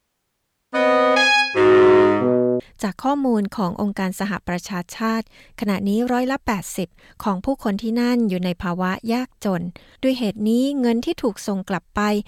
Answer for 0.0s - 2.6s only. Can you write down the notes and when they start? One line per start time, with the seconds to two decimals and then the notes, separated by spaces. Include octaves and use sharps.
0.74 B3 C4 D#5
1.17 G#5
1.56 G#2 F#4
2.21 B2